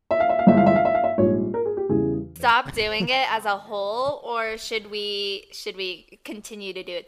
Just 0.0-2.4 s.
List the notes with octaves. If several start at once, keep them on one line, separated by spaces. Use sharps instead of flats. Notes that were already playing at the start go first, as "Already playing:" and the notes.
E5
F5
E5
F5
G1 G2 E3 G#3 E5
F5
E5
F5
E5
F5
E5
A#1 G#2 G3 C#5
A#4
G#4
G4
E2 C#3 E3 G3 G#4